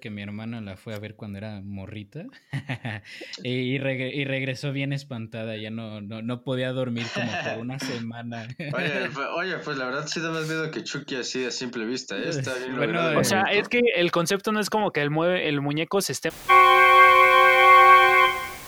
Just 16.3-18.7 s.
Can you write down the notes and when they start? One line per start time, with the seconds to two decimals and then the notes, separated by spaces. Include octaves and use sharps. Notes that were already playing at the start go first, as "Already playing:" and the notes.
16.49 F#4 C5 G5 C6 C#6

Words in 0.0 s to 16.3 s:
que mi hermana la fue a ver cuando era morrita y, regresó bien espantada, ya no, no, podía dormir como por una semana. oye, pues, oye, pues la verdad sí da más miedo que Chucky así a simple vista, ¿eh? Está bien O sea, es que el concepto no es como que el, mueve, el muñeco se esté